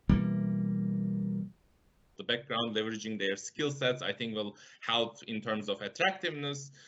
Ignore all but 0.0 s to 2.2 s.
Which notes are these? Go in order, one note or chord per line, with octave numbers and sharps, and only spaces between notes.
B2 E3 G3 A#3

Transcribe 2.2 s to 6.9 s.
the background, leveraging their skill sets, I think will help in terms of attractiveness.